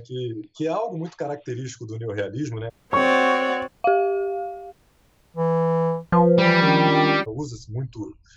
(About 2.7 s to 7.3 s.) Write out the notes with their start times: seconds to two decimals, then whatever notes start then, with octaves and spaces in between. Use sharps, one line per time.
2.93 C4 F#4 C#5 D5 C#6
3.84 G4 F5
5.37 E3
6.12 F3 F4 B4
6.38 E3 G3 G5
6.62 D#3 C#4 D4 F4